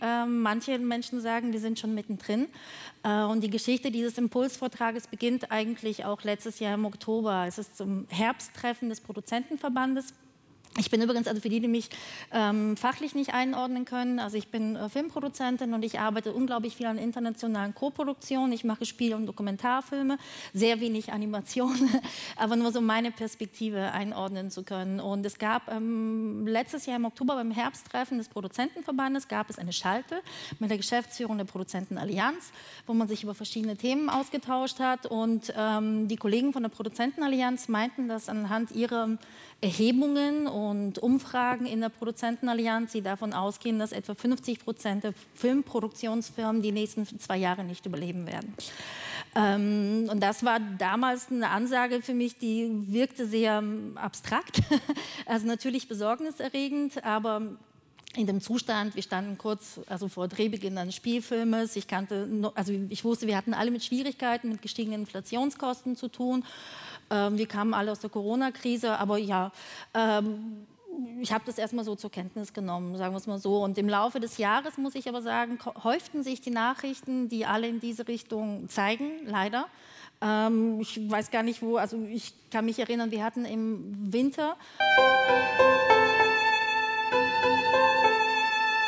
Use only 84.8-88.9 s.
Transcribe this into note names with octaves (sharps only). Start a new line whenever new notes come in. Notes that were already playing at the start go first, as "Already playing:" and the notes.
Already playing: D#5 G5
C5
B4 A5
C5
A4
A4
B4 A5
B4
C5
A4